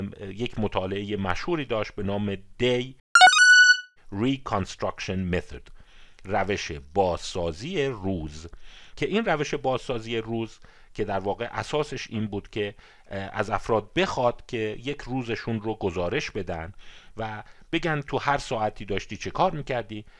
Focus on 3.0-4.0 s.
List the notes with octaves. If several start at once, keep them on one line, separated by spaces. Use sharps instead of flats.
F6
F#5
F#6
D#6
F#6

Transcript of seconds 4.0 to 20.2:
Reconstruction Method روش بازسازی روز. که این روش بازسازی روز که در واقع اساسش این بود که از افراد بخواد که یک روزشون رو گزارش بدن و بگن تو هر ساعتی داشتی چه کار می‌کردی